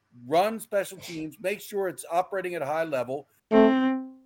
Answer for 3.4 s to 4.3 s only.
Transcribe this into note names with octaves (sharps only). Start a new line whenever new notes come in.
A3 C4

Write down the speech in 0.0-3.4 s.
run special teams, make sure it's operating at a high level.